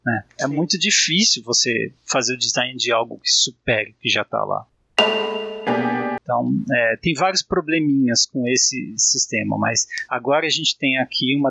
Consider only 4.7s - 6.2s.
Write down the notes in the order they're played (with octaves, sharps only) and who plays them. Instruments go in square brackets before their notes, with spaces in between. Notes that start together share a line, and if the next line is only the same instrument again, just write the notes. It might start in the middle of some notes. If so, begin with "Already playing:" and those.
[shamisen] G#3 A3 [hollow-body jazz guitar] B5 C6 [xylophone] F7
[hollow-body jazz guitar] B2 A#3 B3 [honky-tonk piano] D4 G4 G#4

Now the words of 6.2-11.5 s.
Então, é, tem vários probleminhas com esse sistema, mas agora a gente tem aqui uma